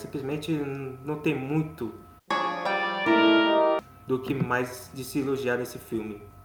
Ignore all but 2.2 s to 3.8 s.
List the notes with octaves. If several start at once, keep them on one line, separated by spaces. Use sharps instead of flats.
F3 D4 G#4 C#5
G3 D5 G5
B2 G#3 A3 E4 A#4
G4 D#5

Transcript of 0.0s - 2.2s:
Simplesmente não tem muito